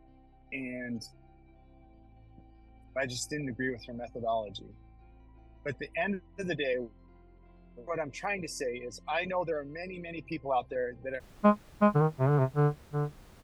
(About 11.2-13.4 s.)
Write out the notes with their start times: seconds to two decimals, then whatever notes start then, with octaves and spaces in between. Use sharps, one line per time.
11.44 G#3
11.82 G#3
11.95 D3
12.00 D#3
12.19 C3
12.29 D3
12.39 C3
12.56 D3
12.93 D3